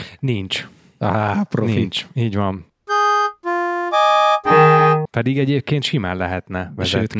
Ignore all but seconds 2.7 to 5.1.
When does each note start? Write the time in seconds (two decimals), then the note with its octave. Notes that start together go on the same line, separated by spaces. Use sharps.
2.89 G#4 G6
3.45 F4
3.92 D#5 G#5 D6
4.46 D#3 G#4 G5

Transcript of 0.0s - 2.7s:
Nincs. Á, profi. Nincs. Így van.